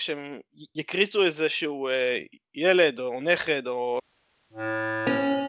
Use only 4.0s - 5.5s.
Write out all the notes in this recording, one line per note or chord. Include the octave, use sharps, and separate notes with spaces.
A2
C#4